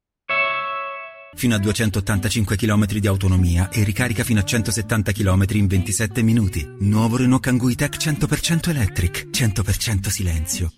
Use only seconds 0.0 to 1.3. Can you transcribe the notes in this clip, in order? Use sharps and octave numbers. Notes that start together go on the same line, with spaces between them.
C#5 E5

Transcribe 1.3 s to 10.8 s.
Fino a 285 km di autonomia e ricarica fino a 170 km in 27 minuti. Nuovo Renault Kangoo Tech 100% Electric. 100% silenzio.